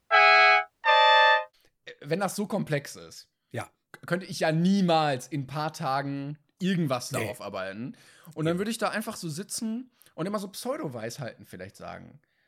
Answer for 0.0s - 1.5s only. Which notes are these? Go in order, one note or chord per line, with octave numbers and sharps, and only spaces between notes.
G#4 E5 F#5 G#5
C5 D5 D#5 A5